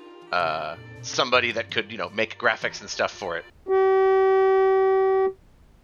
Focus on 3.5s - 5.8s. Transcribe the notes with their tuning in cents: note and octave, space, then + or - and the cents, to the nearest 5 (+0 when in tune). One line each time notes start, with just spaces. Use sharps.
G4 -40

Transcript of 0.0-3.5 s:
uh, somebody that could, you know, make graphics and stuff for it.